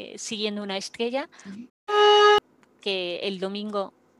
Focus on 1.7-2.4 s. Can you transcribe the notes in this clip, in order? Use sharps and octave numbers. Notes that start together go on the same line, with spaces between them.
G#4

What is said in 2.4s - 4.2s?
que el domingo